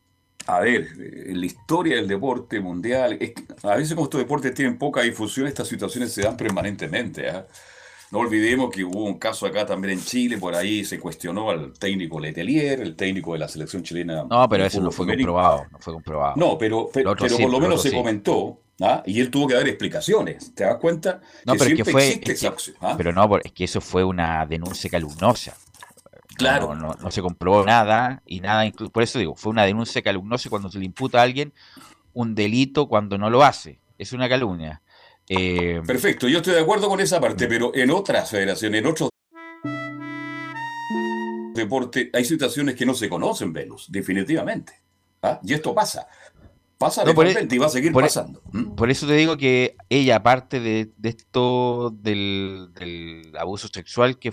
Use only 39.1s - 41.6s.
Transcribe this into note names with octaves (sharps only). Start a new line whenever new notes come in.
E4
C3 D4 E5
E4
A#5
A3 F4